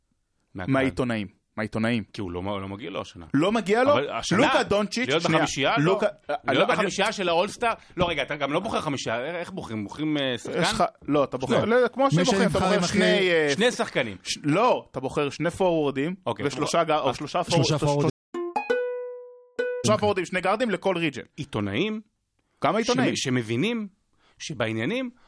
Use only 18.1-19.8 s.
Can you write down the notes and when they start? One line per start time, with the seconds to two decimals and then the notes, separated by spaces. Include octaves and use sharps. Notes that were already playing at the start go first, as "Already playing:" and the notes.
18.34 F4
18.56 G#5
18.70 B4
19.59 B4